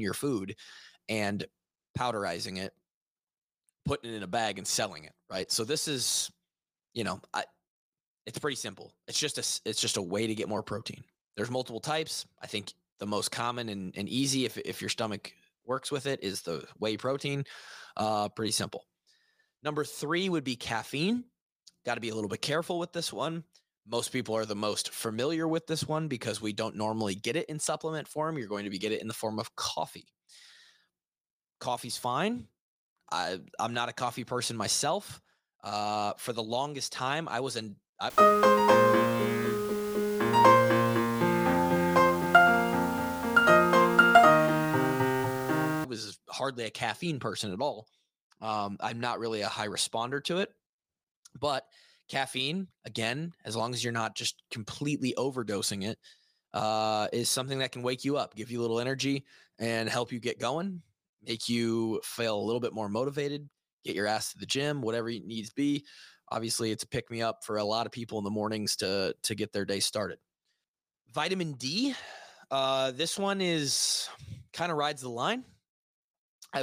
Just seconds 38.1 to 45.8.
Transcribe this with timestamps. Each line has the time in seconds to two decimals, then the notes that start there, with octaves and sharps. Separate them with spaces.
38.18 G#3 D#5 D#6
38.43 G#3 C5 C6
38.57 A#5
38.68 A#2 C5 C6
38.93 A#2
39.19 G#3
39.45 G#3
39.69 G#3
39.95 G#3
40.20 A#2
40.33 A#5
40.44 A#2 C5 C6
40.70 A#2
40.95 A#2
41.21 F3
41.46 F2
41.71 F3
41.96 F2 C5 C6
42.22 F3
42.35 F5 F6
42.47 A#3
42.73 F2
42.98 F2
43.23 A#3
43.36 F6
43.47 F3 D#5 D#6
43.73 A#3 C5 C6
43.98 A#3 F6
44.15 F5 F6
44.23 D#3 D#5 D#6
44.48 D#3
44.73 C3
45.00 C3
45.24 C3
45.49 D#3